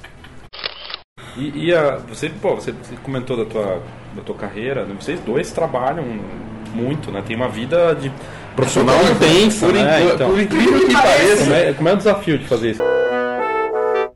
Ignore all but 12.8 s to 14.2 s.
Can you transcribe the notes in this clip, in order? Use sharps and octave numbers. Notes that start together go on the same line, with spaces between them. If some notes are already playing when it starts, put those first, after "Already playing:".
Already playing: C2 B4
B2 B3
C2 A4
B2 B3 A4
G4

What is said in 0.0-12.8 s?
E, e a, você, pô, você, você comentou da tua, da tua carreira, né? vocês dois trabalham muito, né? Tem uma vida de profissional intensa, por, né? incri- Então, por incrível que pareça. como, é, como é o desafio de fazer isso?